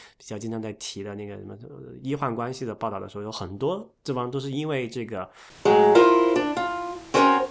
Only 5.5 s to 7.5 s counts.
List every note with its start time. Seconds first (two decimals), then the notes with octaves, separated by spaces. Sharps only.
5.65 A2 F#3 G#3 G#4
5.95 E4 F4 A#4 C5
6.36 D4
6.57 F4
7.14 C4 C#4 F#4 A#4 C5 C#5